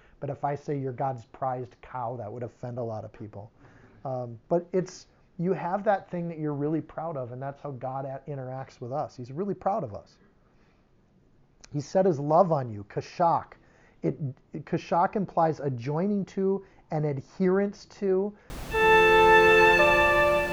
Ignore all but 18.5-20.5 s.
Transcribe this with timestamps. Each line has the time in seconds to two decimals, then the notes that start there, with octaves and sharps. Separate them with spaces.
18.75 F3 A4 A5
19.79 D5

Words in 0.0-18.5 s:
But if I say you're God's prized cow, that would offend a lot of people. Um, but it's you have that thing that you're really proud of, and that's how God interacts with us. He's really proud of us. He set his love on you, kashak. It, kashak implies a joining to, an adherence to,